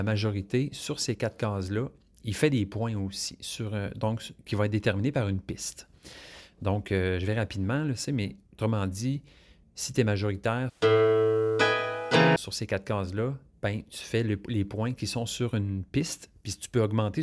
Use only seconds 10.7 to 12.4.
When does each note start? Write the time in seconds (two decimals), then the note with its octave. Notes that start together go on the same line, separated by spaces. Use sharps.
10.82 A2 E5
11.59 B4 D#5 E5 G5 G#5
12.11 C#3 E3 A#3 C4 B4